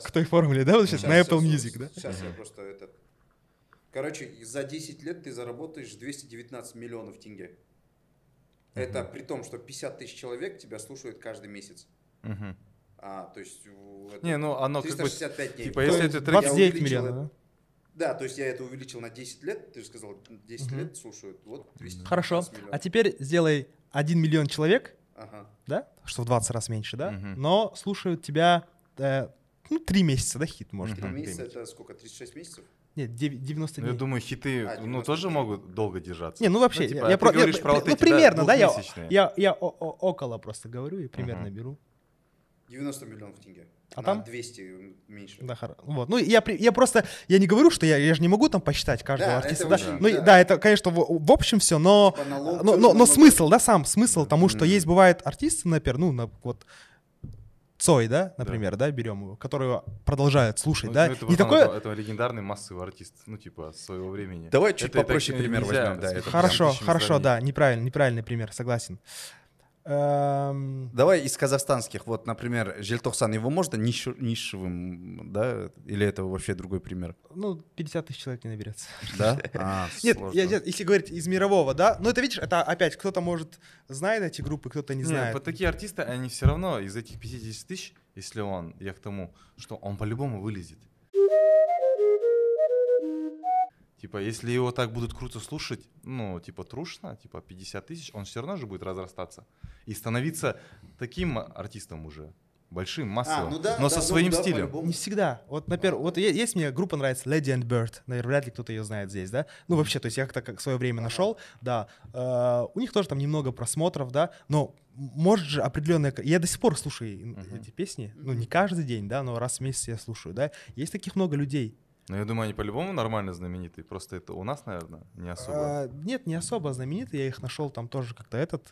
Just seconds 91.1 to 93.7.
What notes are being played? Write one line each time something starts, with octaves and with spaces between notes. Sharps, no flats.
G4
D#5
F5
C5
G#4
A#4
D#5
B4
B4
D#4
F#5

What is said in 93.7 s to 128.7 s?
Типа, если его так будут круто слушать, ну, типа, трушно, типа, 50 тысяч, он все равно же будет разрастаться. И становиться таким артистом уже, большим, массовым, ну да, но да, со ну своим да, стилем. Не всегда. Вот, например, вот есть мне группа нравится Lady and Bird. Наверное, вряд ли кто-то ее знает здесь, да? Ну, вообще, то есть я как-то как в свое время нашел, да. Э, у них тоже там немного просмотров, да, но может же определенное... ко- Я до сих пор слушаю Мгм. эти песни, ну, не каждый день, да, но раз в месяц я слушаю, да. Есть таких много людей. Но я думаю, они по-любому нормально знаменитые, просто это у нас, наверное, не особо. А, нет, не особо знаменитые, я их нашел там тоже как-то этот.